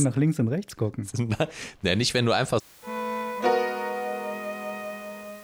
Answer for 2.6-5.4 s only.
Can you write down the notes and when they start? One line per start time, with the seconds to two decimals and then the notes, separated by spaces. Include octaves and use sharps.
2.85 A3 B4
3.42 G#3 B3 F#4 A#4 D#5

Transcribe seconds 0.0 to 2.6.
nach links und rechts gucken. ja, nicht, wenn du einfach